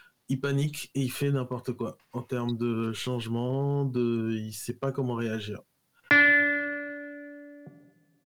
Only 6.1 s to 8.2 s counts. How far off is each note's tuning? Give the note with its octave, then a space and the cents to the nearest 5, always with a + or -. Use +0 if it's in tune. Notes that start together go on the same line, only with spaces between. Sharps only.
D4 -25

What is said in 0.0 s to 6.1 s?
il panique et il fait n'importe quoi. En termes de changement, de... il sait pas comment réagir.